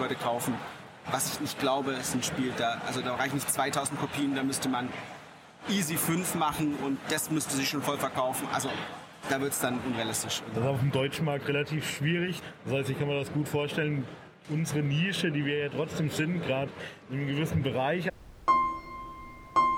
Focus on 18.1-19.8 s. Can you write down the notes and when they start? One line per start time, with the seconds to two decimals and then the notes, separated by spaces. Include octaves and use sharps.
18.48 C6
19.56 C6